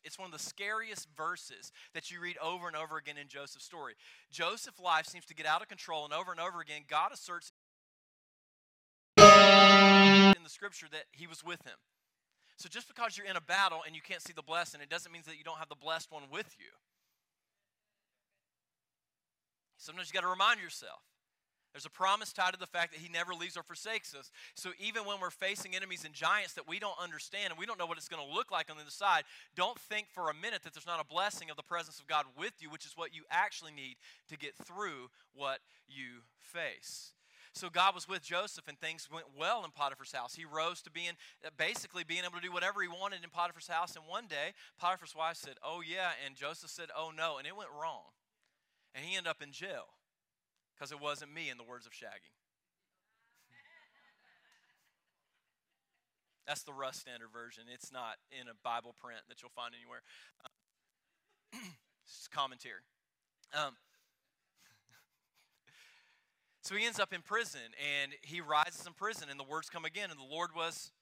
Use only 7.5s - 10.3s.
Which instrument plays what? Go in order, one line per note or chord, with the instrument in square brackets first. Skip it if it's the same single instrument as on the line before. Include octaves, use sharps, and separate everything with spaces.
[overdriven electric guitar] G3 [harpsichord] G#4 D#5